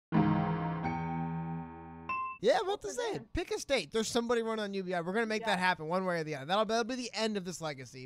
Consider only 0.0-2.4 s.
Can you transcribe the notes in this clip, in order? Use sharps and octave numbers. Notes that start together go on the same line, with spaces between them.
C#2 G#2 D#3 E3
E2 G5 C#7
C6 E7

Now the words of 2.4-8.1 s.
Yeah, I'm about Vote to for say, pick a state. There's somebody running on UBI. We're gonna make Yeah. that happen one way or the other. That'll, that'll be the end of this legacy.